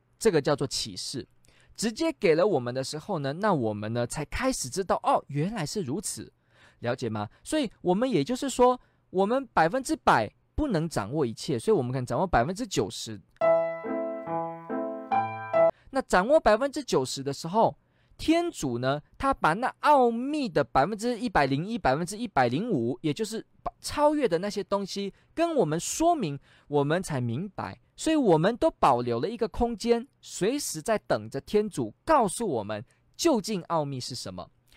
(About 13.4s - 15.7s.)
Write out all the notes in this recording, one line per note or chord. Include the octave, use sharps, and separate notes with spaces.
E3 E5
A3 C4 E4
E3
A3 C4 E4
A2 G5
E3 E5